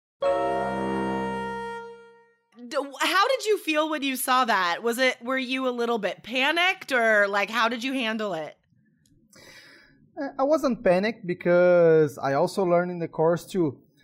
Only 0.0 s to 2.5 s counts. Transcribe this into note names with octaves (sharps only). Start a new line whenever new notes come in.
C2 A#4 C#5 F5 E6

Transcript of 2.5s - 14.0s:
d- how did you feel when you saw that? Was it were you a little bit panicked or like how did you handle it? Uh, I wasn't panicked because I also learned in the course to